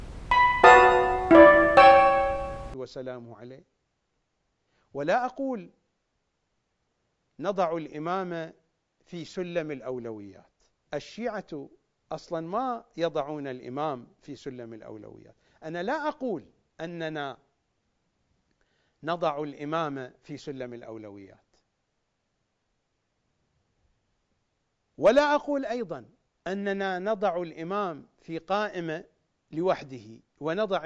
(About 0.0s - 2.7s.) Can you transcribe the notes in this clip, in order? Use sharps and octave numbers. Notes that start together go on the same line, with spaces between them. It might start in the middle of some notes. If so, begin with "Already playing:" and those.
B5
F#4 B4 F5 A5 D#6
E4 D5
C#5 G5 E6